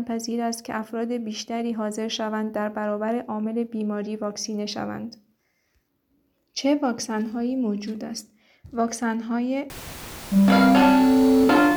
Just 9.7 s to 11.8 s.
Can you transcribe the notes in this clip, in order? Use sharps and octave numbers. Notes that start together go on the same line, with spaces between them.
G3
A#3 C4 B4 F5
C#4 D4 F#4
A4
F#3 D4 F4